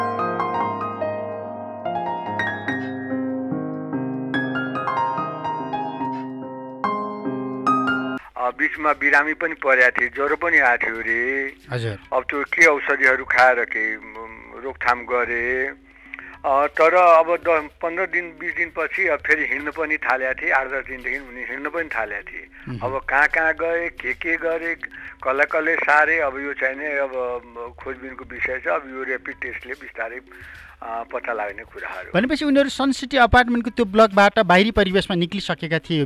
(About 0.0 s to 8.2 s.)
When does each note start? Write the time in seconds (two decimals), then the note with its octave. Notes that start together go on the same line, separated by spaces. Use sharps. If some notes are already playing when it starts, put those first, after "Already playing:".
Already playing: G#2 A#3 C6
0.19 F3 D#6
0.40 C6
0.54 A#5
0.60 G#2 C6
0.81 D#6
1.01 G#2 D#5
1.43 A#3
1.85 F3 F5
1.95 G#5
2.06 A#5
2.26 G#2 A#5
2.39 A#6
2.47 G#6
2.67 C3 A#6
3.10 C4
3.51 D#3
3.93 C3
4.34 C3 G#6
4.55 F6
4.75 C4 D#6
4.87 C6
4.97 A#5
5.18 D#3 D#6
5.44 A#5
5.59 C3
5.73 G#5
6.00 C3 A#5
6.42 C4
6.84 G#3 C6
7.25 C3
7.67 C3 D#6
7.87 F6